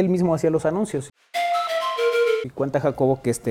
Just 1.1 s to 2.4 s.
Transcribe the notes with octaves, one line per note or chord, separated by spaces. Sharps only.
F5
E6
E5
C6
A#4
A#4
A4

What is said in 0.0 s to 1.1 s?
él mismo hacía los anuncios.